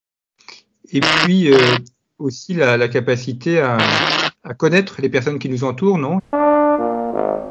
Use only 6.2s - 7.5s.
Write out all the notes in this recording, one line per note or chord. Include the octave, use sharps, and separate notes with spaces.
D4
A#2
G#1